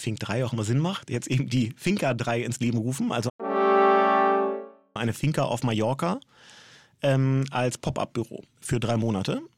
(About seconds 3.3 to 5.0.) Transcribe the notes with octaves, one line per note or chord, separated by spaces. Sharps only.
G3 A3 C#4 G4